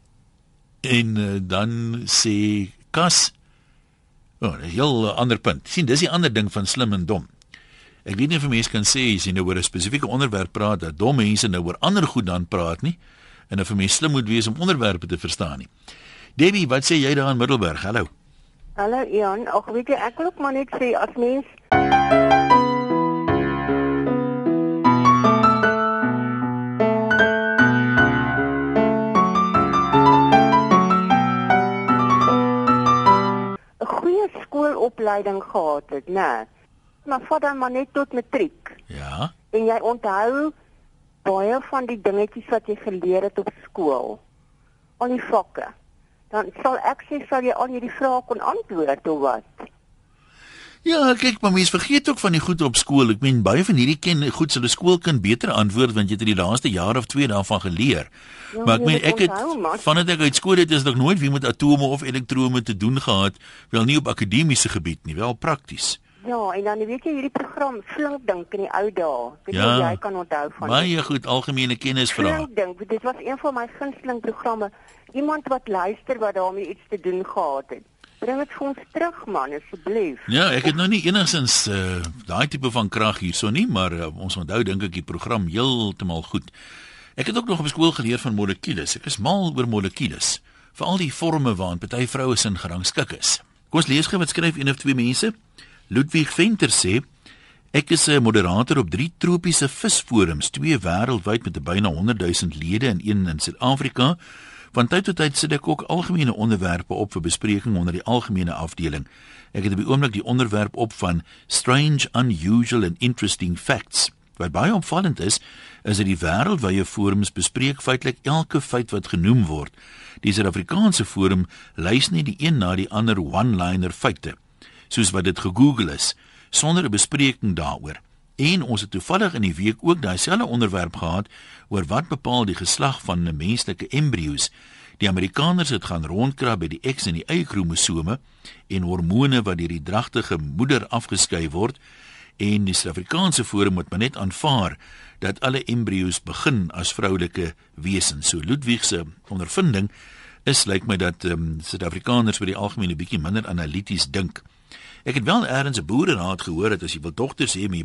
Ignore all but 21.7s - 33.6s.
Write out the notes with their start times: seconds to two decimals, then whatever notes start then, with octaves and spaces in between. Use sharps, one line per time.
21.72 C#2 F#5
21.92 G5
22.11 C#3 E5
22.31 G5
22.50 B3 B5
22.90 E3
23.28 C#2
23.67 C#3
24.06 B3
24.46 E3
24.84 B2 B5
25.05 C#6
25.24 A3 D6
25.43 E6
25.63 A3 F#6
26.02 B2
26.42 B2
26.80 A3
27.11 F#6
27.19 A3 G6
27.58 B2 F#6
27.97 C#2 F#6
28.37 C#3
28.76 A3
29.15 F#3 C#6
29.35 D6
29.54 C#2 E6
29.73 D6
29.93 C#3 A5
30.06 B5
30.12 A5
30.32 A3 G5
30.52 B5
30.71 F#3 C#6
30.90 E6
31.10 B2 G5
31.49 G3 F#5
31.88 B2 E6
31.99 D6
32.10 C#6
32.21 D6
32.28 B3
32.67 B2 E6
32.86 D6
33.06 G3 B5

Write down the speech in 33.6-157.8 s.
'n goeie skoolopleiding gehad het, né? Nee, maar vat dan maar net tot matriek. Ja. En jy onthou baie van die dingetjies wat jy geleer het op skool, al die vakke, dan sal ek sê sal jy al hierdie vrae kon antwoord of wat? Ja, kyk, maar mense vergeet ook van die goed op skool. Ek meen baie van hierdie ken goed sou 'n skoolkind beter antwoord want jy het in die laaste jaar of 2 daarvan geleer. Ja, maar ek meen ek het vandat ek uit skool het is nog nooit wie met atome of elektrone te doen gehad, wel nie op akademiese gebied nie, wel prakties. Ja, en dan weet jy hierdie program flink dink in die ou dae. Weet ja, jy jy kan onthou van. Baie goed algemene kennis vra. Flink dink, dit was een van my gunsteling programme. Iemand wat luister wat daarmee iets te doen gehad het. Bring dit vir ons terug man asseblief. Ja, ek het nou nie enigsins uh, daai tipe van krag hierso nie, maar uh, ons onthou dink ek die program heeltemal goed. Ek het ook nog op skool geleer van molekules. Ek is mal oor molekules, veral die forme waarin party vroue sin gerangskik is. Kom ons lees gou wat skryf een of twee mense. Ludwig Venter sê ek is 'n moderator op drie tropiese visforums, twee wêreldwyd met byna 100 000 lede en een in Suid-Afrika. Van tyd tot tyd sit ek ook algemene onderwerpe op vir bespreking onder die algemene afdeling. Ek het op die oomblik die onderwerp op van strange, unusual and interesting facts. Wat baie opvallend is, is dat die wêreldwye forums bespreek feitelik elke feit wat genoem word. Die Suid-Afrikaanse forum lys nie die een na die ander one-liner feite soos wat dit gegoogel is sonder 'n bespreking daaroor. En ons het toevallig in die week ook daai selfde onderwerp gehad oor wat bepaal die geslag van 'n menslike embrio's. Die Amerikaners het gaan rondkrap by die X en die Y kromosome en hormone wat deur die dragtige moeder afgeskei word en die Suid-Afrikaanse forum moet maar net aanvaar dat alle embrio's begin as vroulike wesens. So Ludwig se ondervinding is lyk my dat um, Suid-Afrikaners vir die algemeen 'n bietjie minder analities dink. Ek het wel eers 'n boereraad gehoor dat as jy wil dogters hê, moet jy